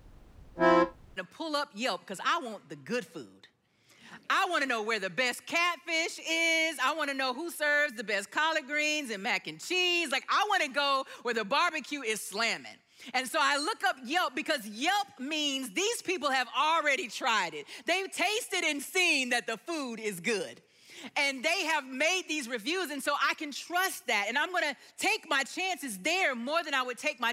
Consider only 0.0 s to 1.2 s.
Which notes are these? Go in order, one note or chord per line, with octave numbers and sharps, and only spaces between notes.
F3 C4 E4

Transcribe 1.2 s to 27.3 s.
to pull up Yelp because I want the good food. I want to know where the best catfish is. I want to know who serves the best collard greens and mac and cheese. Like, I want to go where the barbecue is slamming. And so I look up Yelp because Yelp means these people have already tried it. They've tasted and seen that the food is good. And they have made these reviews, and so I can trust that. And I'm gonna take my chances there more than I would take my